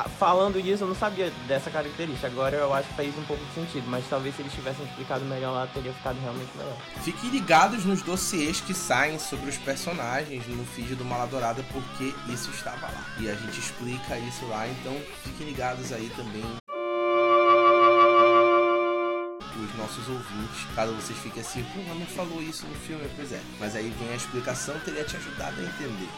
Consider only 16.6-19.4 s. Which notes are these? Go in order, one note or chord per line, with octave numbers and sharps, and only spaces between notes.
F4 D5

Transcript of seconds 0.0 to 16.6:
falando disso, eu não sabia dessa característica. Agora eu acho que faz um pouco de sentido, mas talvez se eles tivessem explicado melhor lá, teria ficado realmente melhor. Fiquem ligados nos dossiês que saem sobre os personagens no feed do Maladourada, porque isso estava lá. E a gente explica isso lá, então fiquem ligados aí também